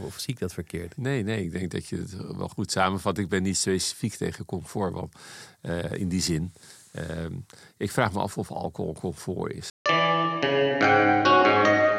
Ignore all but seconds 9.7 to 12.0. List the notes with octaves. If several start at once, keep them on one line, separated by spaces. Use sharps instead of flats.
E3 D5
C#3
G#2 F#5 G5
C#4 F#4
G#2
D#5